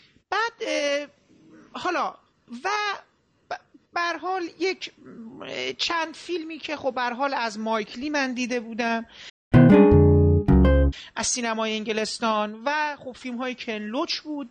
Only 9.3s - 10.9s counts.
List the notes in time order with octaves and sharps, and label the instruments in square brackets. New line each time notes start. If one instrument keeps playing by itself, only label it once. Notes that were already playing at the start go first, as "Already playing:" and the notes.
[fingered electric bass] B2 D#3 [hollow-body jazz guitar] B3 E4 C5
[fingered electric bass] G3 C#4 [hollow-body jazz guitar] G#3 D4 G#4
[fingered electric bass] F2 D3
[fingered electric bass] C#2 C#3 [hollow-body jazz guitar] F#2
[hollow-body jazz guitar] C5